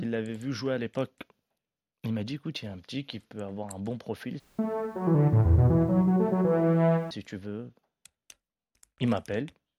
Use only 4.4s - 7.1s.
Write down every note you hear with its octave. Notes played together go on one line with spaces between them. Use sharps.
A3
F#3
E3
D3
A2
E2
B2
E3
F#3
F#3
A3
F#3
E3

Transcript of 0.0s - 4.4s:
qui l'avait vu jouer à l'époque. Il m'a dit, écoute, il y a un petit qui peut avoir un bon profil